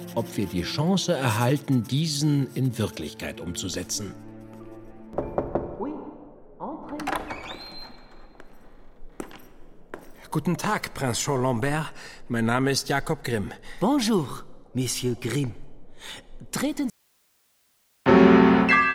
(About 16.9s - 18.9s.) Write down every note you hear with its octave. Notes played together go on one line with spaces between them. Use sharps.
C2 F2 C3 F#3 A3
D6 G6 G#6 B6 C7 E7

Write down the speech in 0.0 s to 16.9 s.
ob wir die Chance erhalten, diesen in Wirklichkeit umzusetzen. Guten Tag, Prinz Chaud-Lambert. Mein Name ist Jakob Grimm. Bonjour. Monsieur Grimm. Treten